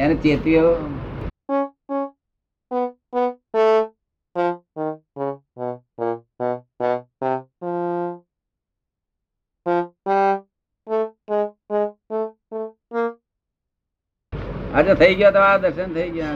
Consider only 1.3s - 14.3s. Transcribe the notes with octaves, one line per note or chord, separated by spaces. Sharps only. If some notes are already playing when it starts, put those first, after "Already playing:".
C#4
C#4
B3
B3
A3
F3
D#3
C#3
B2
A#2
B2
B2
C3
F3
F3
G3
A3
G#3
G#3
A3
A3
A#3